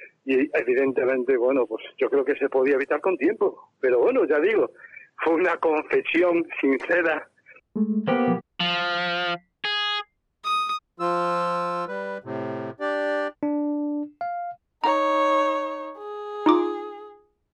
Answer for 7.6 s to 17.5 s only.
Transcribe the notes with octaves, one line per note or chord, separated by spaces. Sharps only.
G#3 A3
A#3 B3 G4 C5
B2 F3 F#3
F3
G#4
D#6
F3 F4 E6
G3 B4
A2 C3
D4 G4 D5
D4
F5
D#4 C#5 A#5
G#4
D#4 F4 D6